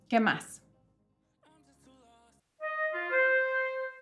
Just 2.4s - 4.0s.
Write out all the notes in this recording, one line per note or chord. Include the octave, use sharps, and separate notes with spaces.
D#5
F4
C5